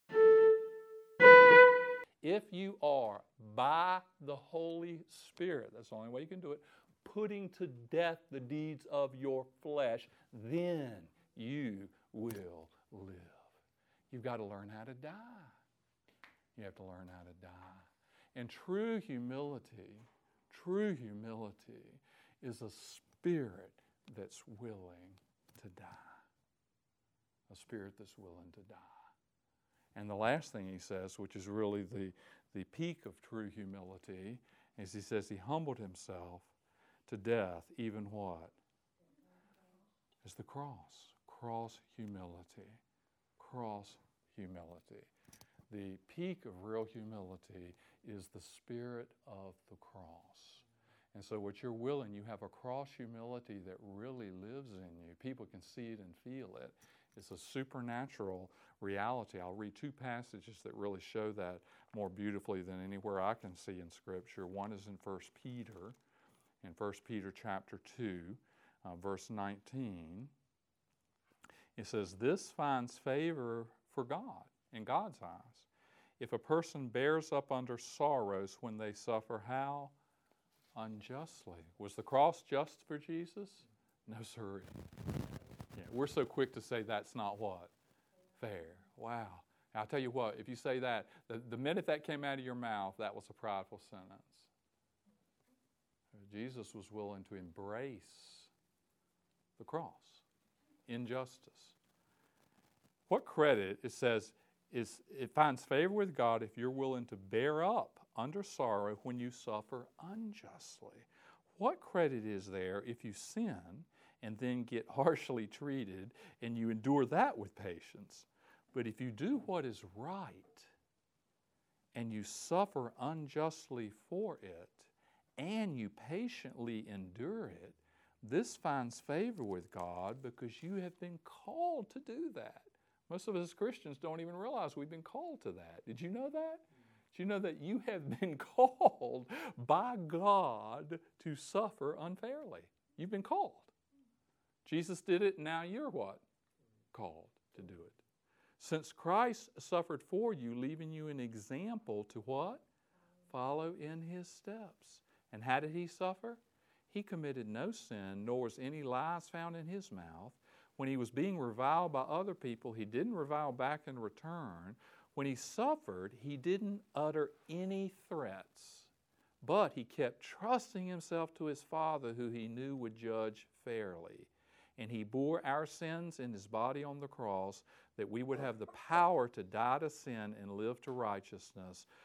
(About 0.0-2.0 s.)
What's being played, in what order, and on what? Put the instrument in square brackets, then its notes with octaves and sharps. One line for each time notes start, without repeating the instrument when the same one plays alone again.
[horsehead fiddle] A4
B4